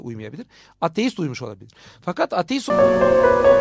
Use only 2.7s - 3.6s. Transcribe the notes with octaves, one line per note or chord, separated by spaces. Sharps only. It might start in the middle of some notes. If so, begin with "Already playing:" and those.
Already playing: F#3 A#3 D5
C#5
C5
B4
C#5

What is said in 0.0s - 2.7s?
uymayabilir. Ateist uymuş olabilir. Fakat ateist